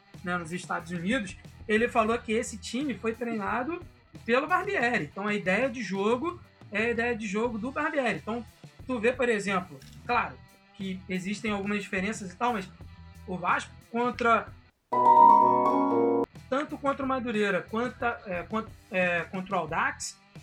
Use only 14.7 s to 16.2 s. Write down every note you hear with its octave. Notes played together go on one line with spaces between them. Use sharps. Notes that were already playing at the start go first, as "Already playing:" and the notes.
B2 B5
A#5
G#3 C#4 B5
C#6
B2
G#3 C#4 C#6
A#2